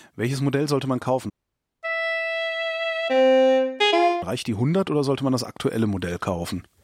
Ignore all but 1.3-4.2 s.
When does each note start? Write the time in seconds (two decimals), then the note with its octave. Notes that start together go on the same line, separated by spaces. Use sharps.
1.85 E5
3.10 C4
3.80 G#4
3.93 F4